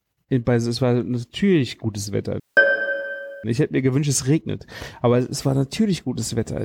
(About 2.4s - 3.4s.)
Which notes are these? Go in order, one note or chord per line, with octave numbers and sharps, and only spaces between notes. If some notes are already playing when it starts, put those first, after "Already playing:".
C#5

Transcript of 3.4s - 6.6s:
Ich hätte mir gewünscht, es regnet, aber es war natürlich gutes Wetter.